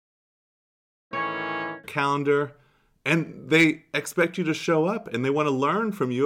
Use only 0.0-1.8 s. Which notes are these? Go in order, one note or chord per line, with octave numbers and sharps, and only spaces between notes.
A2 D#3 E3 C#4 C#5